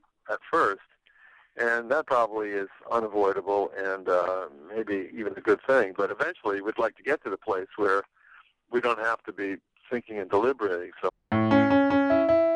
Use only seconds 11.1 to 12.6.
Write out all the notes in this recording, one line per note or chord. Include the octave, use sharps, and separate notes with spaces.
A2
C#4
C#4
C#4
E4
E4